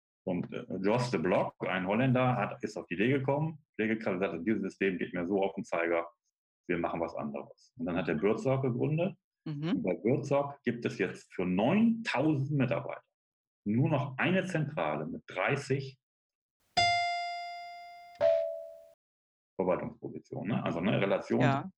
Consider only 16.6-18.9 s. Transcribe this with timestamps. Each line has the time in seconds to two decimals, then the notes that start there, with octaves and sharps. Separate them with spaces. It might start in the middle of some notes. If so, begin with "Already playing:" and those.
16.77 F5
18.21 D5 E5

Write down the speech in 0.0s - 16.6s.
Und äh, Joss de Block, ein Holländer, hat, ist auf die Idee gekommen. Pflegekraft sagte, dieses System geht mir so auf den Zeiger, wir machen was anderes. Und dann hat er Bürzog gegründet. Mhm. Und bei Bürzog gibt es jetzt für 9000 Mitarbeiter nur noch eine Zentrale mit 30